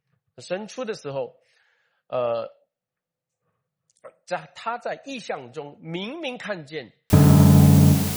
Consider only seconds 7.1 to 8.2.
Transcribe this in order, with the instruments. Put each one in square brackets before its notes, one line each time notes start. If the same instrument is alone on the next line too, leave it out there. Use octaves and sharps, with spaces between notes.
[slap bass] F#2 D3 G#3